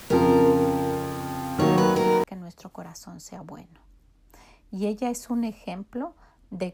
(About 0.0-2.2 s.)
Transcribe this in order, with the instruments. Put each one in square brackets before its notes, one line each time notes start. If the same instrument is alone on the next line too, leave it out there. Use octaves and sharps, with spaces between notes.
[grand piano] F2 C#3 F3 [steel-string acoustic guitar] A#4
[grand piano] D#3 F#3 A#3 [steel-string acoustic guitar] C#5
[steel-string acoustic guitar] B4
A#4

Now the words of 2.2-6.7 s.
que nuestro corazón sea bueno. Y ella es un ejemplo de